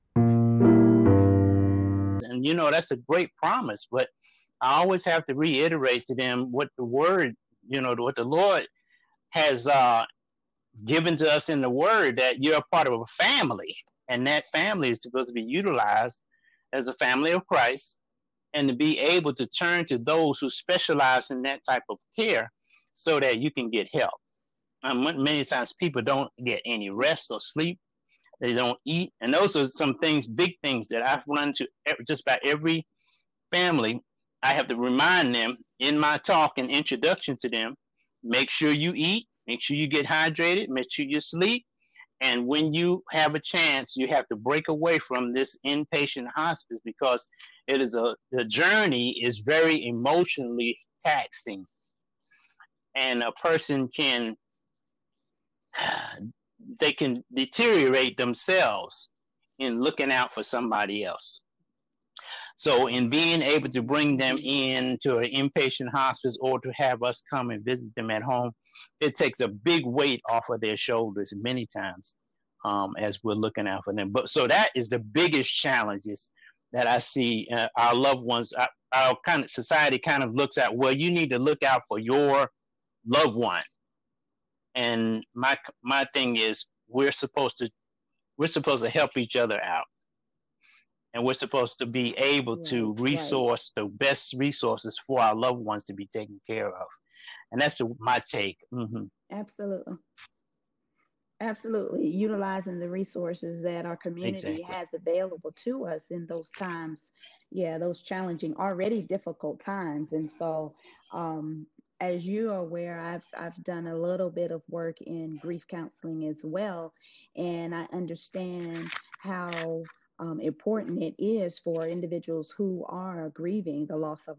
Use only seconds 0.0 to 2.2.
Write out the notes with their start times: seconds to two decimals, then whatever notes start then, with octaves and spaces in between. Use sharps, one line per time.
0.16 A#2
0.60 G3 A#3 E4
1.05 G2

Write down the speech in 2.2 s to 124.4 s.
And, you know, that's a great promise. But I always have to reiterate to them what the word, you know, what the Lord has uh, given to us in the word that you're a part of a family, and that family is supposed to be utilized as a family of Christ, and to be able to turn to those who specialize in that type of care so that you can get help. Um, many times people don't get any rest or sleep. They don't eat. And those are some things, big things that I've run to just about every family. I have to remind them in my talk and introduction to them make sure you eat, make sure you get hydrated, make sure you sleep. And when you have a chance, you have to break away from this inpatient hospice because it is a the journey is very emotionally taxing. And a person can they can deteriorate themselves in looking out for somebody else. So, in being able to bring them in to an inpatient hospice or to have us come and visit them at home, it takes a big weight off of their shoulders many times um, as we're looking out for them. But so that is the biggest challenges that I see uh, our loved ones. Our, our kind of society kind of looks at well, you need to look out for your loved one and my my thing is we're supposed to we're supposed to help each other out and we're supposed to be able to resource right. the best resources for our loved ones to be taken care of. And that's my take. Mm-hmm. absolutely. Absolutely. Utilizing the resources that our community exactly. has available to us in those times. Yeah those challenging already difficult times. And so um, as you are aware, I've I've done a little bit of work in grief counseling as well, and I understand how um, important it is for individuals who are grieving the loss of